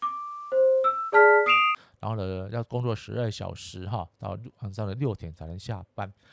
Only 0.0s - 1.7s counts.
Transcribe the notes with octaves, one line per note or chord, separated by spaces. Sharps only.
D6
C5
E6
G#4 D5 A5 F6 B6
D#6 C7 D7 E7 F7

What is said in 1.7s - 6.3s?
然后呢要工作十二小时哈，到晚上的六点才能下班